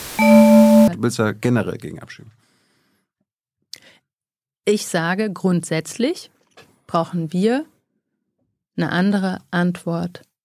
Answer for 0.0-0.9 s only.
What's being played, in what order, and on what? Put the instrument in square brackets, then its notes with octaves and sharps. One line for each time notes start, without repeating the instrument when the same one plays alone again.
[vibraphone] A3 D5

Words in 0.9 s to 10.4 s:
du willst ja generell gegen abschieben. Ich sage, grundsätzlich brauchen wir eine andere Antwort